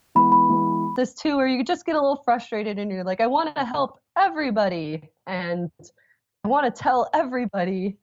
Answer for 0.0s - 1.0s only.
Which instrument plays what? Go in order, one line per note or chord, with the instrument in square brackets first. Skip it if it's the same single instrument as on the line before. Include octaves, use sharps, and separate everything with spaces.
[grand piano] E3 G#3 B3 [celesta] B5
[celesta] B5
[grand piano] E3 G#3 B3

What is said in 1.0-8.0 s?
this too or you just get a little frustrated and you're like I want to help everybody and I want to tell everybody